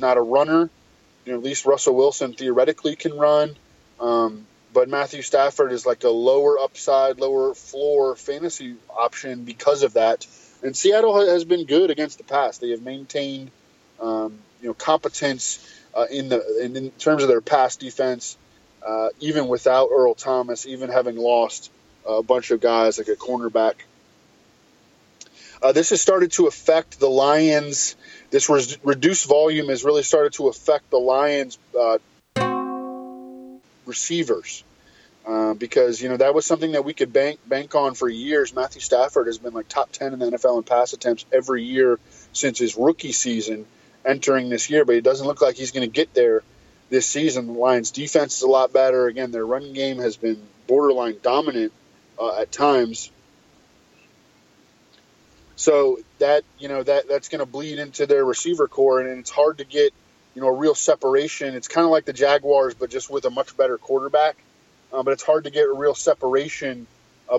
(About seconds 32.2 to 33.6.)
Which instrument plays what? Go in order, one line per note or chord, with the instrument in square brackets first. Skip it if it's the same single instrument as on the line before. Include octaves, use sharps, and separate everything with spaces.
[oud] C4 F#4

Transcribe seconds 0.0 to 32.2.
not a runner. You know, at least Russell Wilson theoretically can run. Um, but Matthew Stafford is like a lower upside, lower floor fantasy option because of that and Seattle has been good against the pass. They have maintained, um, you know, competence uh, in the in, in, terms of their pass defense, uh, even without Earl Thomas, even having lost a bunch of guys like a cornerback. Uh, this has started to affect the Lions. This res- reduced volume has really started to affect the Lions uh,